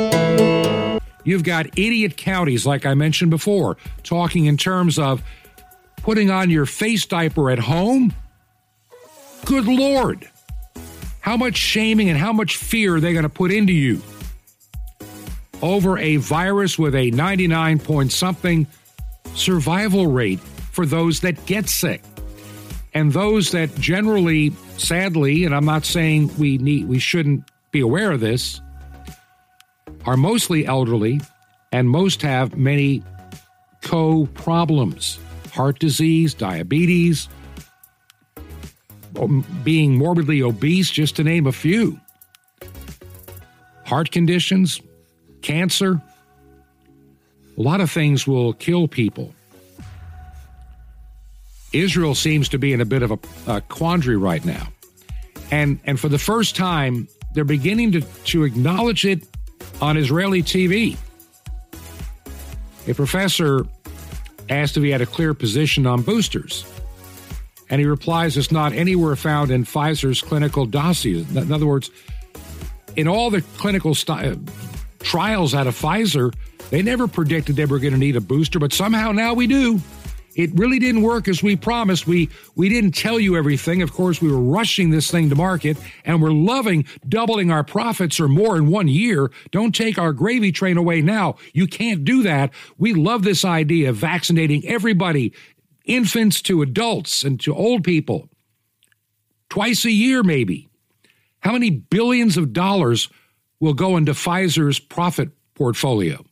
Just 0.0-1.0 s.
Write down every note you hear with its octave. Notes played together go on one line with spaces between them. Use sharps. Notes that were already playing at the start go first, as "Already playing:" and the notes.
Already playing: A3
E3
A3
G#2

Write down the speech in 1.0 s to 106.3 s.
you've got idiot counties, like I mentioned before, talking in terms of putting on your face diaper at home Good Lord. How much shaming and how much fear are they going to put into you over a virus with a 99 point something survival rate for those that get sick? And those that generally, sadly, and I'm not saying we need we shouldn't be aware of this, are mostly elderly and most have many co problems heart disease, diabetes, Um, being morbidly obese, just to name a few. Heart conditions, cancer, a lot of things will kill people. Israel seems to be in a bit of a, a quandary right now. And, and for the first time, they're beginning to, to acknowledge it on Israeli TV. A professor asked if he had a clear position on boosters. And he replies, it's not anywhere found in Pfizer's clinical dossiers. In other words, in all the clinical st- uh, trials out of Pfizer, they never predicted they were going to need a booster, but somehow now we do. It really didn't work as we promised. We we didn't tell you everything. Of course, we were rushing this thing to market and we're loving doubling our profits or more in one year. Don't take our gravy train away now. You can't do that. We love this idea of vaccinating everybody infants to adults and to old people, twice a year, maybe. How many billions of dollars will go into Pfizer's profit portfolio?